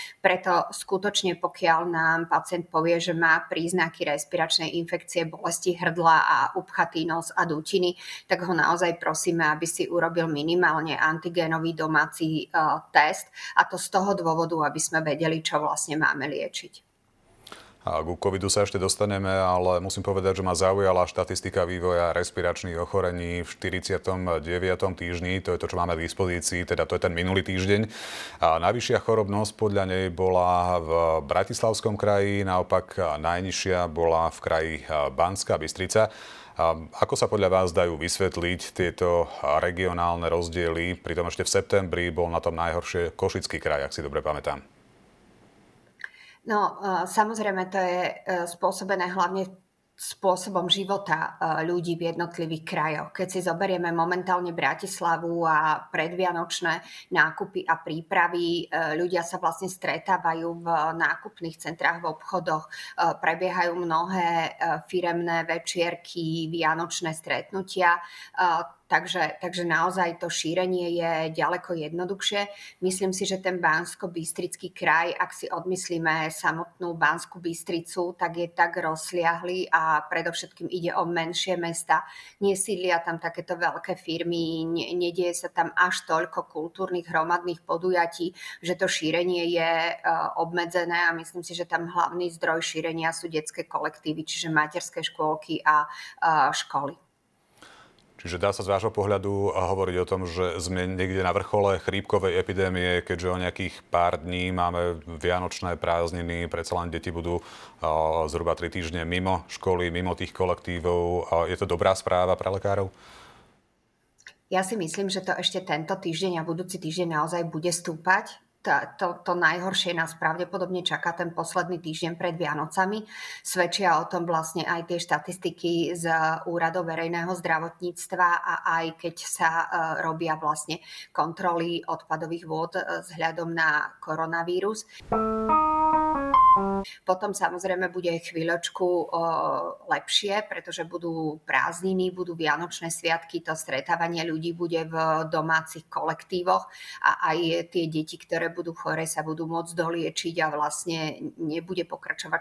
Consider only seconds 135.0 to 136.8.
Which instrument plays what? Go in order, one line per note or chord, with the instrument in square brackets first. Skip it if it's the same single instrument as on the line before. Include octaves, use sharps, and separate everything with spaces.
[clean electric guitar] A3
D#4
D#4
C#4
C6
G3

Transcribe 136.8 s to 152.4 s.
Potom samozrejme bude chvíľočku uh, lepšie, pretože budú prázdniny, budú Vianočné sviatky, to stretávanie ľudí bude v domácich kolektívoch a aj tie deti, ktoré budú chore, sa budú môcť doliečiť a vlastne nebude pokračovať